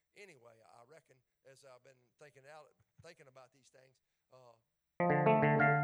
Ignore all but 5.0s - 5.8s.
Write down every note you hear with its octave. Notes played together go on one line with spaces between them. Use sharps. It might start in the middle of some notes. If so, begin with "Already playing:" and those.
Already playing: F3 D#5
D3
A3
D3
D3 F5